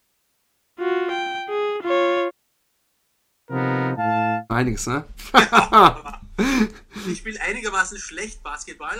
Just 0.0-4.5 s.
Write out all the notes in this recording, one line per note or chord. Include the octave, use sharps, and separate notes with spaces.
F4 F#4
G5
G#4
F4 C#5
C3 F3 B3 D#4 A#4
A2 F5 A5